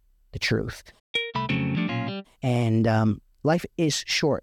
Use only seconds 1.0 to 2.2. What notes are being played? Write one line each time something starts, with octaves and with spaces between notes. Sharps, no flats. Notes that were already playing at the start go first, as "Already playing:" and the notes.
A#4
C2 A3 B5
F2 C#3 F#3 A3 C4
F3 G3 A3 D4
B1 A#2 C#4 F4
G3